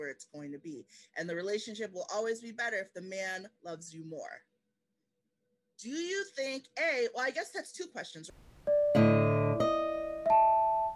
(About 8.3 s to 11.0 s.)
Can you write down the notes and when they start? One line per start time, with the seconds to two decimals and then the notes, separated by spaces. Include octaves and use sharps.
8.67 D5
8.95 A2 D3 D#5
9.60 D#5
10.26 E5 A5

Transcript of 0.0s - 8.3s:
where it's going to be. And the relationship will always be better if the man loves you more. Do you think A, well, I guess that's two questions,